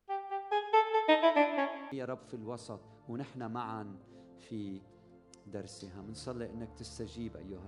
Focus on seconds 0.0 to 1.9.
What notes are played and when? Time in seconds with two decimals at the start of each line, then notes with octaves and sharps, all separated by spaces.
0.09 G4
0.31 G4
0.51 G#4
0.73 A4
0.94 A4
1.08 D#4
1.23 E4
1.36 D4
1.57 C#4